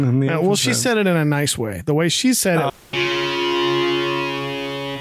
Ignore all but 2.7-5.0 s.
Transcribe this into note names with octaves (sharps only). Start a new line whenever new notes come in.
C#3 F4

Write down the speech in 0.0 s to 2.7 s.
In the Uh, well, she said it in a nice way. The way she said Oh.